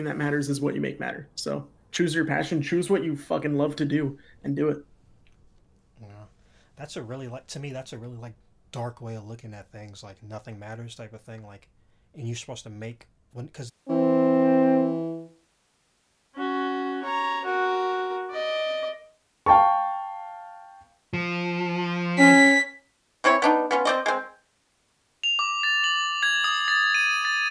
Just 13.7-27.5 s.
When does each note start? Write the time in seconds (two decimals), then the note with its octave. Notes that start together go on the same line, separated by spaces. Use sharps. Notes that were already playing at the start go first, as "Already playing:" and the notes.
13.90 E3 C4
16.35 C#4 F#4
17.03 C#5 A#5
17.44 F#4 A#4
18.30 D5 D#5
19.46 F5 G5 A5 C#6
21.13 F3
22.18 C#4 B6
23.24 E3 C4 E4 C#5
23.42 B3 D4 D#4
23.71 B3 C#4 F4
23.85 C4 D5 D#5
24.06 G#3 C4
25.23 F7
25.39 D6
25.63 A6
25.84 F#7
26.23 G#6
26.44 D#6
26.68 A6
26.94 D#7
27.25 A6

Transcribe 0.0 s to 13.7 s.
that matters is what you make matter so choose your passion choose what you fucking love to do and do it. That's a really like to me. That's a really like dark way of looking at things. Like nothing matters type of thing. Like, and you're supposed to make when because